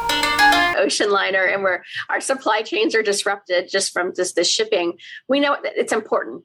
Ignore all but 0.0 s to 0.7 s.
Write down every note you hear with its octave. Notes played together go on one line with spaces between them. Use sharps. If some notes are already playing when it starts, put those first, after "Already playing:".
Already playing: A#4
D4
D4
G#4
F4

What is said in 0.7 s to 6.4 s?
ocean liner and where our supply chains are disrupted just from just the shipping. We know it's important.